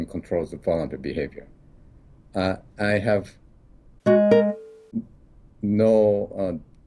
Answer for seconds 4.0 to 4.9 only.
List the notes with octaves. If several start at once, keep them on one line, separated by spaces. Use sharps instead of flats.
G#3 F#4
A#4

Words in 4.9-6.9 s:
no